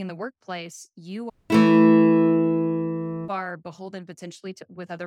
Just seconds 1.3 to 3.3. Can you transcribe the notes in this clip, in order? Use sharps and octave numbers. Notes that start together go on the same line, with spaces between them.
E3 A3 E4